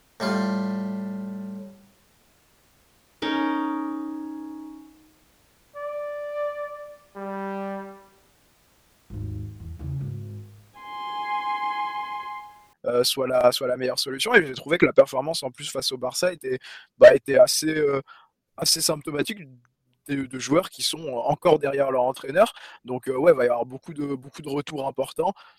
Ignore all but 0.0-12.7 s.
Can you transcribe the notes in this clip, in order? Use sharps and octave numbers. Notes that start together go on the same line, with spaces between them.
A2 G3 F4
C#4 D#4 A#4
D5
G3
G#1 D#2
E2
E2 C#3
G#1
G#5 C6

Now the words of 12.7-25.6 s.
soit la soit la meilleure solution. Et j'ai trouvé que la performance en plus face au Barça était bah était assez assez symptomatique de, joueurs qui sont encore derrière leur entraîneur. Donc euh, ouais, il va y avoir beaucoup de, beaucoup de retours importants.